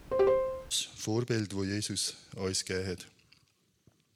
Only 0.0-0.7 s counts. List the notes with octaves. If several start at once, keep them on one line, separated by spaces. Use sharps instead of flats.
C5
G4
C5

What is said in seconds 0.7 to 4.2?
ist das Vorbild, das Jesus uns gegeben hat.